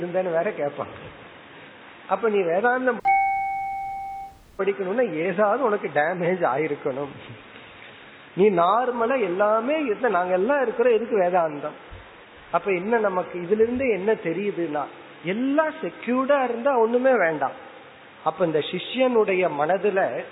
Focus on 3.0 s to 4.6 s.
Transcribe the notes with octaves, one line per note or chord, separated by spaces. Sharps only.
G5 C#7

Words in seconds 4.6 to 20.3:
படிக்கணும்னா ஏதாவது உனக்கு டேமேஜ் ஆயிருக்கணும். நீ நார்மலா எல்லாமே இருந்தா நாங்க எல்லாம் இருக்கிறோம் எதுக்கு வேதாந்தம். அப்ப என்ன நமக்கு இதுல இருந்து என்ன தெரியுதுன்னா எல்லாம் செக்யூர்டா இருந்தா ஒண்ணுமே வேண்டாம். அப்ப இந்த சிஷ்யனுடைய மனதுல